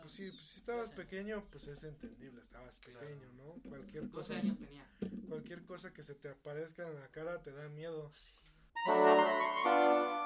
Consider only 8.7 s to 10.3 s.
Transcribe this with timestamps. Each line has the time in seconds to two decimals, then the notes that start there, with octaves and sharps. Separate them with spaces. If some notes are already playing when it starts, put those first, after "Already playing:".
8.76 A#5
8.85 F#3 A3 D4 B5
9.06 A#5
9.18 C6
9.25 B5
9.40 C#6
9.45 C6
9.56 C#6
9.64 B3 D4 F4 D6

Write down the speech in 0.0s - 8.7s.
Pues sí, pues si estabas 13 años. pequeño, pues es entendible, estabas Claro. pequeño, ¿no? Cualquier 12 cosa, años tenía. cualquier cosa que se te aparezca en la cara te da miedo.